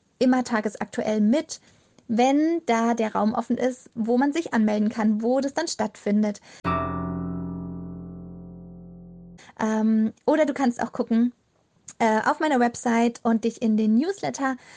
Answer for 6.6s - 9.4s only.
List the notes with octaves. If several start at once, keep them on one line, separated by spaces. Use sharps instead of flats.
F1 C#4 F#4 A#5 D6 E6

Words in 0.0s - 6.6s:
immer tagesaktuell mit, wenn da der Raum offen ist, wo man sich anmelden kann, wo das dann stattfindet.